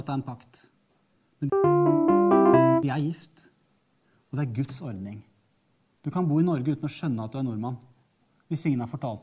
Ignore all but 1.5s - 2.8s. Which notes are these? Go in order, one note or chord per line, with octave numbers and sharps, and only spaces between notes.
G4
D3 F4
D4 E4
G3 F4
C4 E4 G4
F4
C3 E4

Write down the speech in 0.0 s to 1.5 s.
at det er en pakt, men